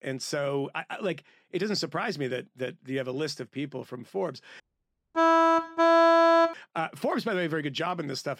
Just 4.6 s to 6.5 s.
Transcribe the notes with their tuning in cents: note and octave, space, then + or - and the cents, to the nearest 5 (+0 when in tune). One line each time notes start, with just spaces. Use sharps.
E4 -5
E4 +15